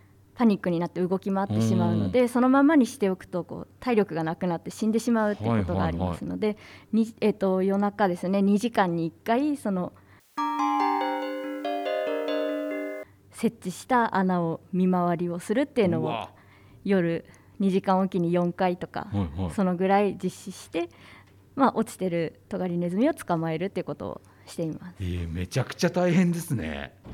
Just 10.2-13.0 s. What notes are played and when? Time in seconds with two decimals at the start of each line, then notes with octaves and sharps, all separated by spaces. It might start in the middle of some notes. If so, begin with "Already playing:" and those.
10.37 D4 A#5 D6
10.59 D4 G#5 C6
10.80 G4 G5 A#5
11.01 D4 C5
11.22 G4 C5
11.44 D4
11.64 G4 D5 F5
11.85 G4 C5 D#5
12.07 D4 A#4 D5
12.28 D4 C5 D#5
12.49 D4
12.71 G4